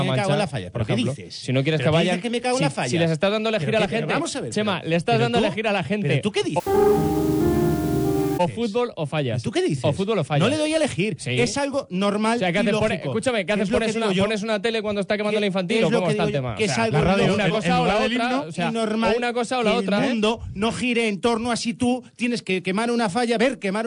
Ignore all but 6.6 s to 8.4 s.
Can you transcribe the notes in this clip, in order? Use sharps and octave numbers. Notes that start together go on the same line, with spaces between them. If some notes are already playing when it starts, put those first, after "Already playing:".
G4
D2 G#4
D#3
C3
D2 F4
D#3
C3
D3 G4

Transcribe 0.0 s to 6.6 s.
me Mancha, cago en la falla? por ¿Pero qué ejemplo. dices? Si no quieres ¿Pero que qué dices vayan, que me cago en si, la falla? si les estás dando a elegir ¿Pero a la gente, vamos a ver, Chema, pero- le estás dando elegir a la gente ¿pero tú qué dices?